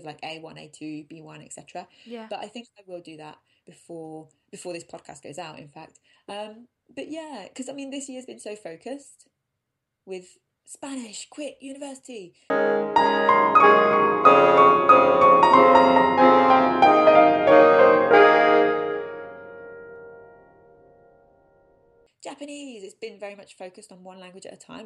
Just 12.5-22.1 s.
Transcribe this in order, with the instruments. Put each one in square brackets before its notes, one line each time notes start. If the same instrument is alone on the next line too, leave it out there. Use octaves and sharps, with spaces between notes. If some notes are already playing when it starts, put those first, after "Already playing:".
Already playing: [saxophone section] D#3 G#3 C#4 G#4
[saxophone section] D#3 G#3 C#4 G#4 [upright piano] A#5
[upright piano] C6
D#6
[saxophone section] D#3 G#3 C#4 G#4 [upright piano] C#6
[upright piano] C#6
[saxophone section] F2 C#3 F3 C4 [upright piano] D#6
[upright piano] C#6
[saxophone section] F2 C#3 F3 C4 [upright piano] D#6
[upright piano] C#6
A#5
[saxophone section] F2 C#3 F3 C4 [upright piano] C6
[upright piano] A#5
A#5
[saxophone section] F2 C#3 F3 C4 [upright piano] G#5
[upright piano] G5
[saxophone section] D#3 A#3 D#4 G#4 [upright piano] G5
[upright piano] D#5
F5
[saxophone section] D#3 A#3 D#4 G#4 [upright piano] C#5
[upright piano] C5
[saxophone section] D#3 A#3 D#4 G#4 [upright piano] A#4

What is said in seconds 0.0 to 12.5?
of like A1, A2, B1, etc. Yeah. But I think I will do that before before this podcast goes out. In fact, um, but yeah, because I mean, this year's been so focused with Spanish, quit university,